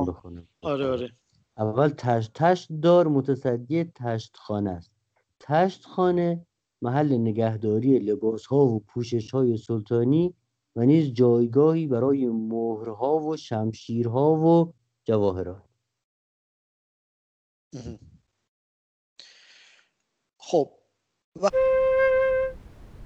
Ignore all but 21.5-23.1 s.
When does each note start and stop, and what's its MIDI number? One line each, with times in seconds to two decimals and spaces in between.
21.53 22.45 72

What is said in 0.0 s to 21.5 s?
بخونم. آره آره. اول تشت تشت دار متصدی تشت خانه است. تشت خانه محل نگهداری لباس ها و پوشش های سلطانی و نیز جایگاهی برای مهرها و شمشیرها و جواهرات. خب و